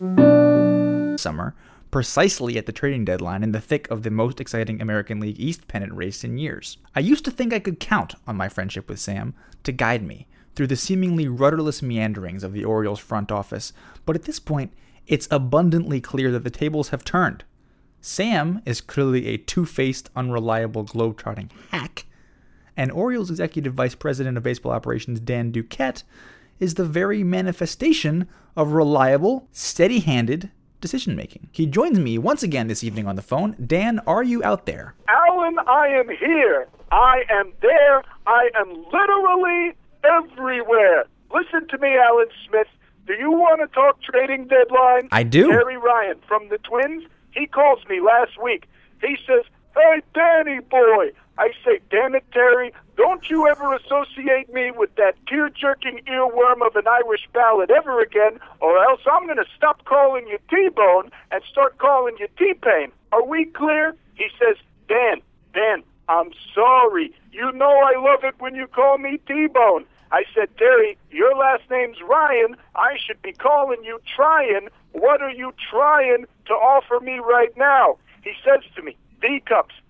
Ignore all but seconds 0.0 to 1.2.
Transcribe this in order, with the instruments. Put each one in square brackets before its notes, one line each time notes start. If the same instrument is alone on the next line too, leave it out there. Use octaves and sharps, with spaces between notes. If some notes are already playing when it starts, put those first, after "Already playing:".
Already playing: [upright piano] F#3
[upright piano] B2 [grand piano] D4
[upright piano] F#3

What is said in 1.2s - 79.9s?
summer, precisely at the trading deadline in the thick of the most exciting American League East pennant race in years. I used to think I could count on my friendship with Sam to guide me through the seemingly rudderless meanderings of the Orioles front office, but at this point, it's abundantly clear that the tables have turned. Sam is clearly a two faced, unreliable, globetrotting hack, and Orioles Executive Vice President of Baseball Operations Dan Duquette is the very manifestation of reliable, steady handed decision making. He joins me once again this evening on the phone. Dan, are you out there? Alan, I am here. I am there. I am literally everywhere. Listen to me, Alan Smith. Do you want to talk trading deadline? I do. Terry Ryan from the Twins, he calls me last week. He says, Hey, Danny boy. I say, damn it, Terry, don't you ever associate me with that tear jerking earworm of an Irish ballad ever again, or else I'm going to stop calling you T Bone and start calling you T Pain. Are we clear? He says, Dan, Dan, I'm sorry. You know I love it when you call me T Bone. I said, Terry, your last name's Ryan. I should be calling you Tryin'. What are you trying to offer me right now? He says to me, D cups,